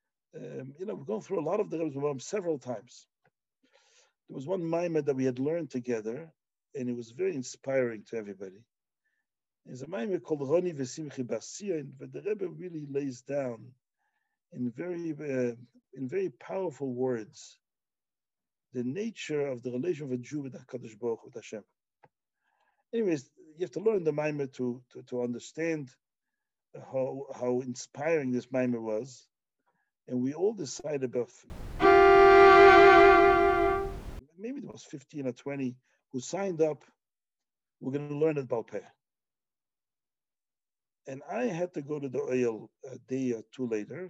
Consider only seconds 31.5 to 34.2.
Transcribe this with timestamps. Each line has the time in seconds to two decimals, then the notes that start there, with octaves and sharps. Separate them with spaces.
31.81 F4 G4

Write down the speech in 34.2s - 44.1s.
maybe there was 15 or 20 who signed up, we're going to learn it Balpeh. And I had to go to the Ohel a day or two later.